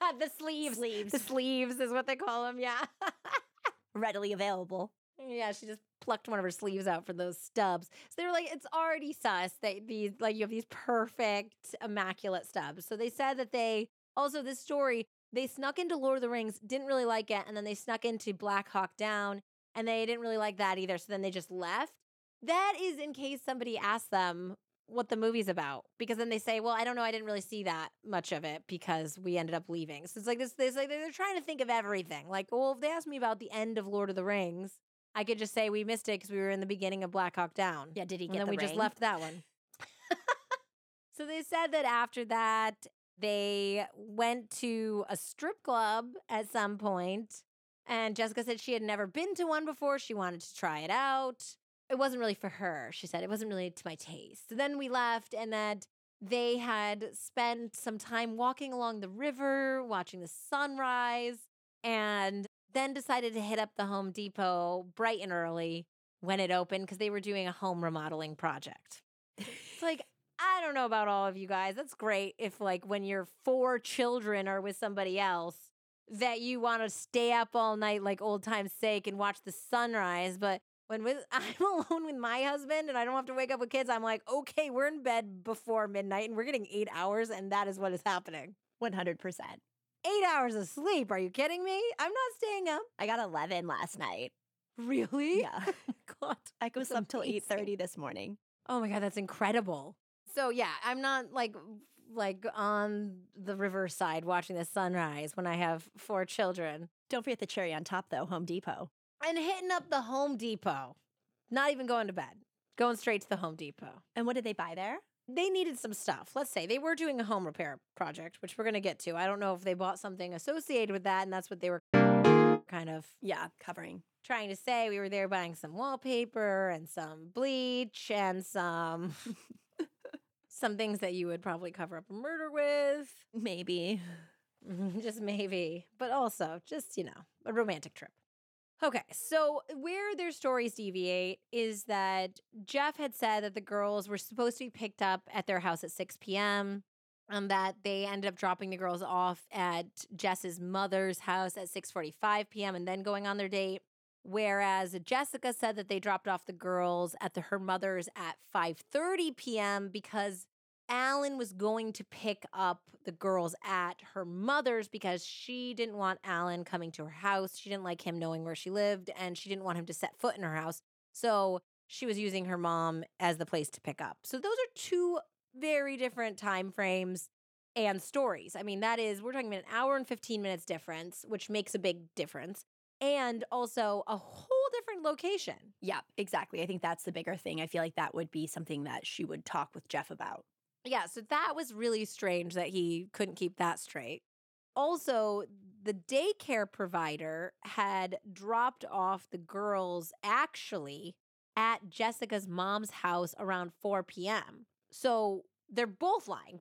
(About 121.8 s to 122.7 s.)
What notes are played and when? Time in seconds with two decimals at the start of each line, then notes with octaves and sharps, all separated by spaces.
121.94 C3 G3 A#3 D4
122.24 D#3 A#3 F4 G#4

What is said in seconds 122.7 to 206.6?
kind of Yeah, covering. trying to say. We were there buying some wallpaper and some bleach and some some things that you would probably cover up a murder with. Maybe. just maybe, but also just, you know, a romantic trip. Okay, so where their stories deviate is that Jeff had said that the girls were supposed to be picked up at their house at 6 p.m. and that they ended up dropping the girls off at Jess's mother's house at 6:45 p.m. and then going on their date. Whereas Jessica said that they dropped off the girls at the, her mother's at 5:30 p.m. because Alan was going to pick up the girls at her mother's because she didn't want Alan coming to her house. She didn't like him knowing where she lived and she didn't want him to set foot in her house. So she was using her mom as the place to pick up. So those are two very different time frames and stories. I mean, that is, we're talking about an hour and 15 minutes difference, which makes a big difference. And also a whole different location. Yeah, exactly. I think that's the bigger thing. I feel like that would be something that she would talk with Jeff about. Yeah, so that was really strange that he couldn't keep that straight. Also, the daycare provider had dropped off the girls actually at Jessica's mom's house around 4 p.m. So they're both lying.